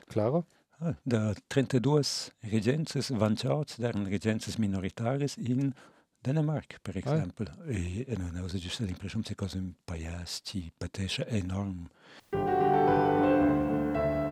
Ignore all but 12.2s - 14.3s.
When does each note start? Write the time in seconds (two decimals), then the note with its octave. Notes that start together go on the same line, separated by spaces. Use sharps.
12.33 G1 G4
12.47 F#4
12.60 G2 D3 G4
12.73 A4
12.87 G1 B4
13.05 B4
13.15 G2 D3
13.23 C5
13.41 D2
13.69 D3 A3
13.95 D2 E5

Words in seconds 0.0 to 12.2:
Claro? Ah, Da 32 regences vanciats deren regences minoritaris in Dänemark, per esempio. E, e non ho giusto l'impressione che cosa un paese ci patesce enorm